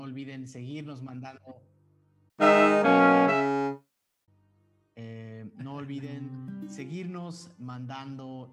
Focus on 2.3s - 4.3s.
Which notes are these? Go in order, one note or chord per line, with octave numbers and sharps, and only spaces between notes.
D#3 G#3 D#4 E5
B2 F#3 A#3 C#4
C#3 E5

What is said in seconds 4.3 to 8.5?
Eh, no olviden seguirnos mandando